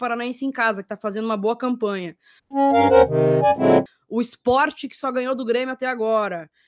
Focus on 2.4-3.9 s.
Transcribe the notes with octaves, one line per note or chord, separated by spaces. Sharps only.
C#4
G2 C#4 A#4 F5
D#2 C4 C#4 A#4 C5 F#5
C3 D#3
F#2 D5 G#5
A#2 D3 F#3 G#3 C4 E4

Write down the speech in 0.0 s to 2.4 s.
Paranaense em casa, que está fazendo uma boa campanha,